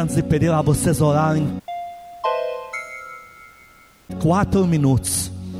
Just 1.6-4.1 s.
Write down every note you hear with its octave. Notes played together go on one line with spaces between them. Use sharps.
F5
B4 C5 D#5 E5 A5 C6
E6 F6 C7 C#7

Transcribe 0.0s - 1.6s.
antes de pedir a vocês orarem